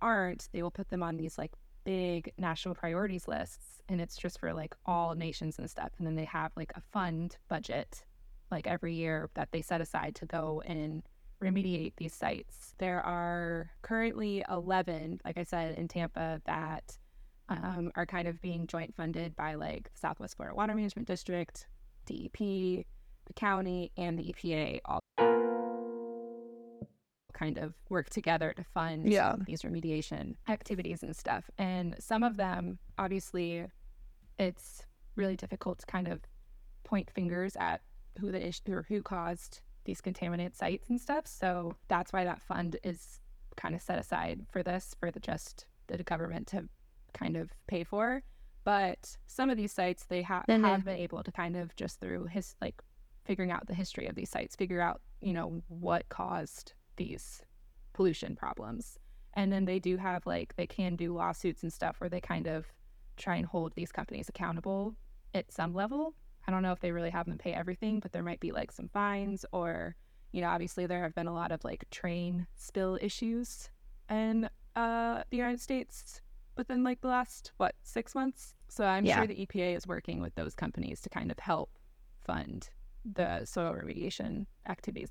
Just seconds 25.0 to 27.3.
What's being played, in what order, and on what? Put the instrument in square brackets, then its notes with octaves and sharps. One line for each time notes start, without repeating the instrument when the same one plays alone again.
[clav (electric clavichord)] A#3 B3 F4 A#4 B4 G#5